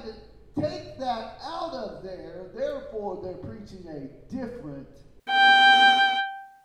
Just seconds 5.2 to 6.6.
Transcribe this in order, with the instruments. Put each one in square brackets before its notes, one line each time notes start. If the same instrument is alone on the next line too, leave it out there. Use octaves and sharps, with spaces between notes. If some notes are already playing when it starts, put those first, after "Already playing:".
[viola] G5